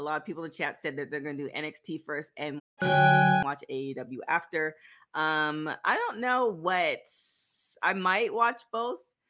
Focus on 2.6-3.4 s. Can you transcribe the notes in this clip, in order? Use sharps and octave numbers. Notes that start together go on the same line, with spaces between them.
D3 F#3 G5 G#5 F#6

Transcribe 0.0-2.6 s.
A lot of people in the chat said that they're gonna do NXT first and